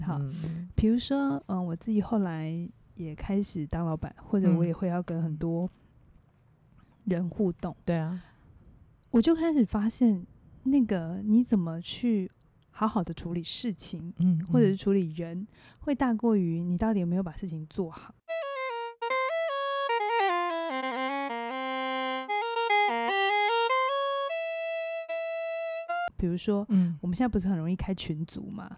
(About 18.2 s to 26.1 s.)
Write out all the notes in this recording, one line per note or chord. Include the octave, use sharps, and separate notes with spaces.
E5
C#5
C5
A#4
A#4
C5
E5
C#5
A#4
G#4
A#4
G4
F4
E4
C4
C4
A#3
C4
C#4
A#3
C4
G#4
A#4
A#4
G#4
A#3
G4
G#4
A#4
C5
C#5
E5
E5
F5